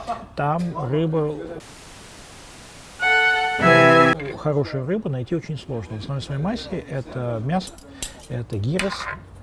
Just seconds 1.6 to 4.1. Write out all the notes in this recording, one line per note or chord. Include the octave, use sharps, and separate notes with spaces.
A4 F#5
C3 E3 C4 E5 G#5 G#6